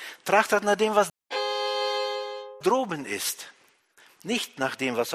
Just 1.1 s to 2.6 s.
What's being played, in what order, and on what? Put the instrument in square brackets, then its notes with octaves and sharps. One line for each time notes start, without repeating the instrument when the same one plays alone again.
[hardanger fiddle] G#4 C5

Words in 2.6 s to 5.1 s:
droben ist, nicht nach dem, was